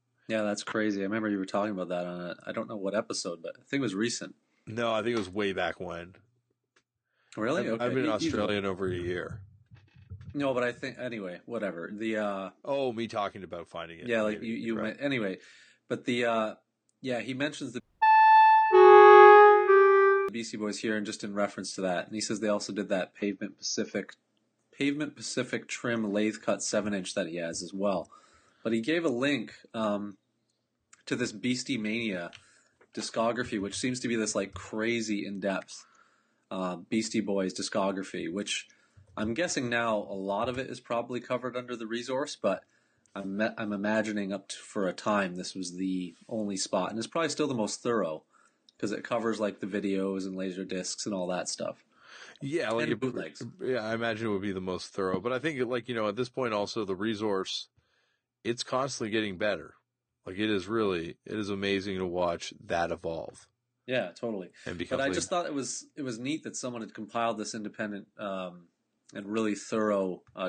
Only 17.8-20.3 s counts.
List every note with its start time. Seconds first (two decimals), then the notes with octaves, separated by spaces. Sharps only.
18.02 A5
18.73 F#4 G#4
19.67 G4